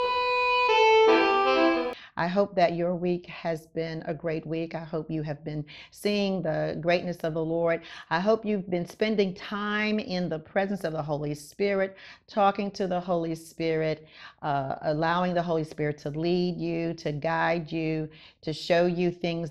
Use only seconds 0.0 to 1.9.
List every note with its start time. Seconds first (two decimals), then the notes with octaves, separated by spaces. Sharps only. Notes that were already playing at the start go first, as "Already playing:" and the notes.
Already playing: B4
0.69 A4
1.08 B3 E4 G4
1.46 C4
1.56 E4
1.76 B3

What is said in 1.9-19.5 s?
I hope that your week has been a great week. I hope you have been seeing the greatness of the Lord. I hope you've been spending time in the presence of the Holy Spirit, talking to the Holy Spirit, uh, allowing the Holy Spirit to lead you, to guide you, to show you things